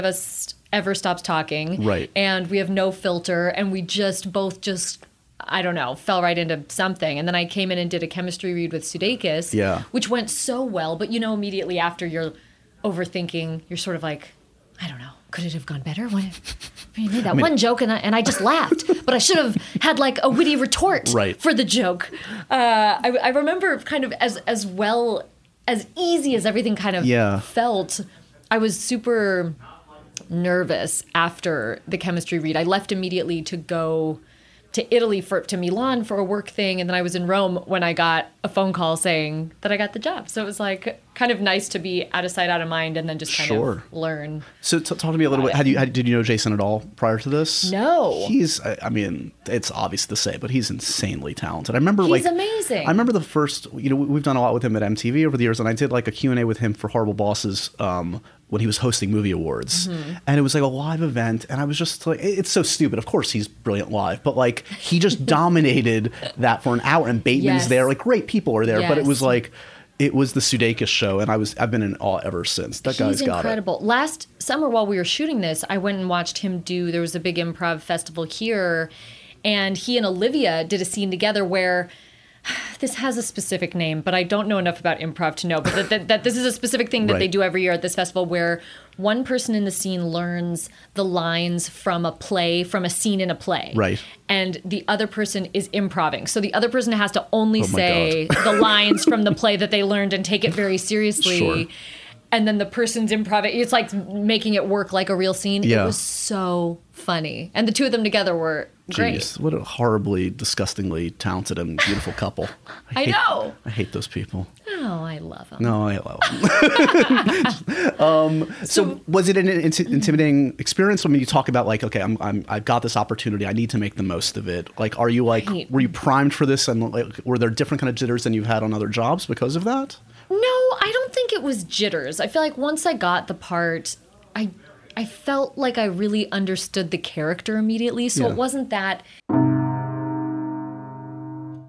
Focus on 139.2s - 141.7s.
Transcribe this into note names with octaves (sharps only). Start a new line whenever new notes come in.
G#2 C3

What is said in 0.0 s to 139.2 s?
us ever stops talking. Right. And we have no filter and we just both just I don't know, fell right into something. And then I came in and did a chemistry read with Sudeikis, Yeah. which went so well, but you know immediately after you're overthinking, you're sort of like, I don't know, could it have gone better? When you made that one joke and I, and I just laughed, but I should have had like a witty retort Right. for the joke. Uh, I, I remember kind of as as well as easy as everything kind of Yeah. felt. I was super nervous after the chemistry read. I left immediately to go to Italy for to Milan for a work thing, and then I was in Rome when I got a phone call saying that I got the job. So it was like kind of nice to be out of sight, out of mind, and then just kind Sure. of learn. So t- talk to me a little bit. Had you had, did you know Jason at all prior to this? No. He's. I I mean, it's obvious to say, but he's insanely talented. I remember He's like amazing. I remember the first. You know, we- we've done a lot with him at MTV over the years, and I did like a Q and A with him for Horrible Bosses um, when he was hosting movie awards, Mm-hmm. and it was like a live event, and I was just like, it's so stupid. Of course, he's brilliant live, but like he just dominated that for an hour, and Bateman's Yes. there, like great people are there, but it was like. It was the Sudeikis show, and I was I've been in awe ever since. That guy's got incredible. Last summer, while we were shooting this, I went and watched him do. There was a big improv festival here, and he and Olivia did a scene together where. This has a specific name, but I don't know enough about improv to know. But that, that, that this is a specific thing that they do every year at this festival, where one person in the scene learns the lines from a play, from a scene in a play, Right. And the other person is improvising. so the other person has to only Oh say the lines from the play that they learned and take it very seriously Sure. And then the person's improv it's like making it work like a real scene Yeah. it was so funny and the two of them together were great Jeez, what a horribly, disgustingly talented and beautiful couple. I hate- know. I hate those people. oh i love them No, I love them. um, so, was it an inti- intimidating experience? I mean, you talk about like, okay, I'm, I'm, I've got this opportunity. I need to make the most of it. Like, are you like, Right. were you primed for this? And like, were there different kind of jitters than you've had on other jobs because of that? No i don't think it was jitters i feel like once i got the part i i felt like i really understood the character immediately so Yeah. it wasn't that